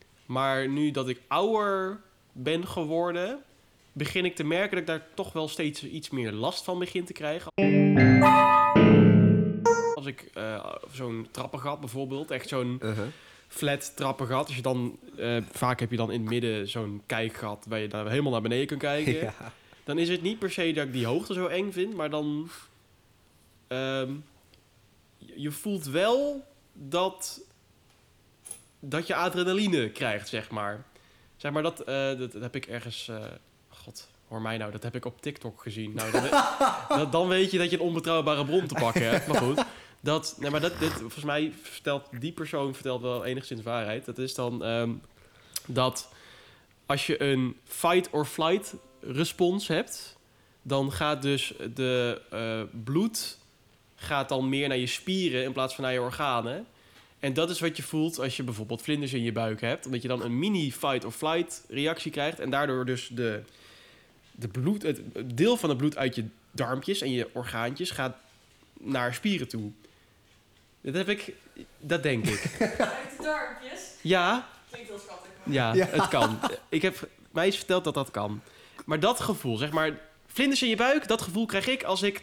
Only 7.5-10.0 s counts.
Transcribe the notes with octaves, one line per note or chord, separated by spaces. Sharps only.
D3 G3
A1 C3 G3 C7
D5 A5 B5 D#6
A2 D3 E3 F3 G#3 A3
A#4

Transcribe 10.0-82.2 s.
Als ik eh, zo'n trappengat bijvoorbeeld, echt zo'n flat trappengat. Als je dan, eh, vaak heb je dan in het midden zo'n kijkgat waar je daar helemaal naar beneden kunt kijken. Ja. Dan is het niet per se dat ik die hoogte zo eng vind, maar dan. ehm, je voelt wel dat. dat je adrenaline krijgt, zeg maar. Zeg maar, dat, eh, dat, dat heb ik ergens. God, hoor mij nou, dat heb ik op TikTok gezien. Nou, dan, dan weet je dat je een onbetrouwbare bron te pakken hebt. Maar goed. Dat, nee, maar dat, dit, volgens mij vertelt die persoon vertelt wel enigszins waarheid. Dat is dan ehm, dat als je een fight or flight respons hebt, dan gaat dus de eh, bloed gaat dan meer naar je spieren in plaats van naar je organen. En dat is wat je voelt als je bijvoorbeeld vlinders in je buik hebt. Omdat je dan een mini fight or flight reactie krijgt. En daardoor dus de, de bloed, het deel van het bloed uit je darmpjes en je orgaantjes gaat naar spieren toe. Dat heb ik, dat denk ik. Uit de darmpjes. Ja, Klinkt heel schattig. maar- ja, Ja. het kan. Ik heb mij is verteld dat dat kan. Maar dat gevoel, zeg maar, vlinders in je buik, dat gevoel krijg ik als ik